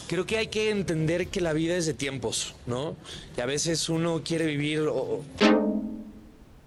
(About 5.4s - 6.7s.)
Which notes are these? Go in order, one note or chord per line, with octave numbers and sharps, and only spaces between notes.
G#3 A3 C4 D4 D#4